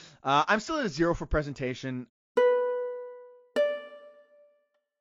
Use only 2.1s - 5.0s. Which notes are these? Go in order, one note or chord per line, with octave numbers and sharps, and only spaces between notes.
B4
D5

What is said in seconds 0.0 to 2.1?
Uh, I'm still at a zero for presentation.